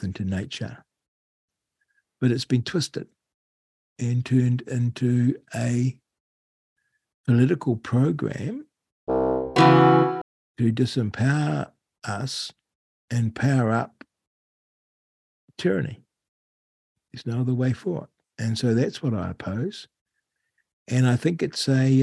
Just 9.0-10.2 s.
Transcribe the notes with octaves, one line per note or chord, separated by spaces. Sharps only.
C2
C#3 E3 B3 F#4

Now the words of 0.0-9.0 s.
and to nature. But it's been twisted and turned into a political program